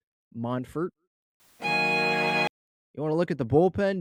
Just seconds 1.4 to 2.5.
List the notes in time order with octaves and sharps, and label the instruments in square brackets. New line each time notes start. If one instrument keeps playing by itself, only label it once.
[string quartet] D#3 F#3 A#3 G#5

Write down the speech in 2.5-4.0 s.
You want to look at the bullpen?